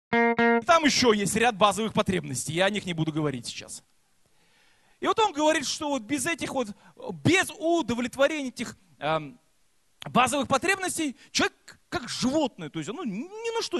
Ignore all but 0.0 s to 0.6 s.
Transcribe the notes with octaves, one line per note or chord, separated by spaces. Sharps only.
A#3
A#3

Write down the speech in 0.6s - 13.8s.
там еще есть ряд базовых потребностей, я о них не буду говорить сейчас. И вот он говорит, что вот без этих вот, без удовлетворения этих э, базовых потребностей, человек как животное, то есть оно ни на что